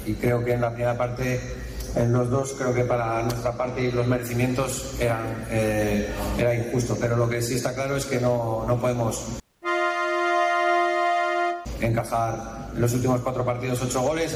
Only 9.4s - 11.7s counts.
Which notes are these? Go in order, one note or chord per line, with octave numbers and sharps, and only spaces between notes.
F4 D#5 F5